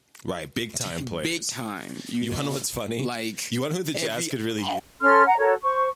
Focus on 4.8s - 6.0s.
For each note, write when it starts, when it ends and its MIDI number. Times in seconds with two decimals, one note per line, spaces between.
5.01 5.23 61
5.01 5.23 69
5.01 5.23 84
5.01 5.23 89
5.26 5.35 78
5.26 5.35 82
5.38 5.54 66
5.38 5.54 69
5.38 5.54 70
5.38 5.54 73
5.62 5.87 72
5.62 5.87 85